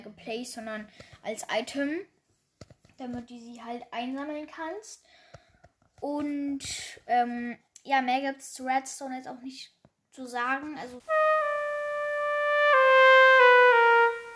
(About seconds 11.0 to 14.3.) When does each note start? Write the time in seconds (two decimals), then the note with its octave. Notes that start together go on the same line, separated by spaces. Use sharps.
11.10 D#5
11.42 D5
12.74 C5
13.40 B4
13.73 A#4